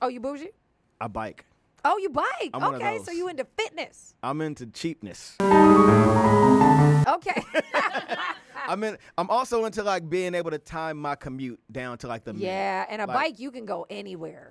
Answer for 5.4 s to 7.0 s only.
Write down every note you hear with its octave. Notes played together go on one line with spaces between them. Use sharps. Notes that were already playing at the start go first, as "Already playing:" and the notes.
Already playing: G3
D#4 A5
D#6
G#3
C#6
A2
A2
A#5
G#3 B5
C3 A#5
D3 A5
D3